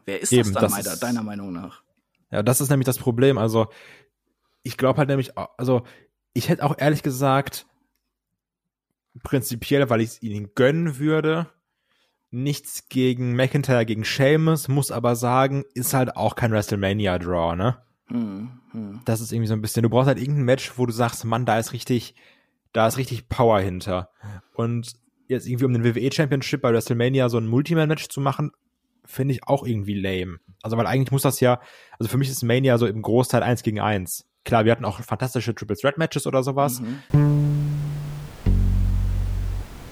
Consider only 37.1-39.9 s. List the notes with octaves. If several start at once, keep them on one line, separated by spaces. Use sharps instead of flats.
D3
F#1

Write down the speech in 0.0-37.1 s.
Wer ist eben, das dann das meiner, ist, deiner Meinung nach? Ja, das ist nämlich das Problem. Also ich glaube halt nämlich, also ich hätte auch ehrlich gesagt prinzipiell, weil ich es ihnen gönnen würde. Nichts gegen McIntyre, gegen Sheamus, muss aber sagen, ist halt auch kein WrestleMania-Draw, ne? Hm, hm. Das ist irgendwie so ein bisschen, du brauchst halt irgendein Match, wo du sagst, Mann, da ist richtig, da ist richtig Power hinter. Und jetzt irgendwie um den WWE Championship bei WrestleMania so ein Multiman-Match zu machen, finde ich auch irgendwie lame. Also, weil eigentlich muss das ja, also für mich ist Mania so im Großteil eins gegen eins. Klar, wir hatten auch fantastische Triple Threat Matches oder sowas, mhm.